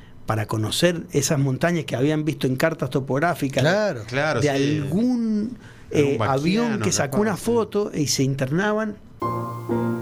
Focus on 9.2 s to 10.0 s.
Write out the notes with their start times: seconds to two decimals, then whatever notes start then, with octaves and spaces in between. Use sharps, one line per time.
9.22 A#2 F3 A#3 C6
9.69 A#2 F3 A#3